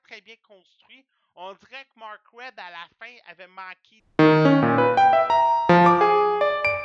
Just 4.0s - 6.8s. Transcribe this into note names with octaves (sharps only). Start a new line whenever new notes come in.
D#3
C#4
A#2
B4
G5
E5
A#5
F3
D6
G#4
D5
D7